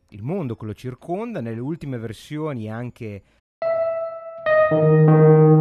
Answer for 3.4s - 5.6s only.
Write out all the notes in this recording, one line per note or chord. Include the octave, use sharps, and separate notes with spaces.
E5
D#5
D#3
D#3